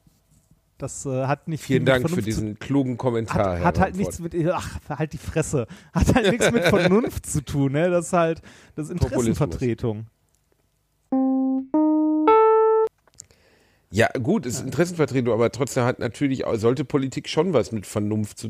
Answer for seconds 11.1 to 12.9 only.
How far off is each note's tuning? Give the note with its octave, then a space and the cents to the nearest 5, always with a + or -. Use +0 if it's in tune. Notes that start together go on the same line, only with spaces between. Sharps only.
C4 +15
D#4 -15
A4 +5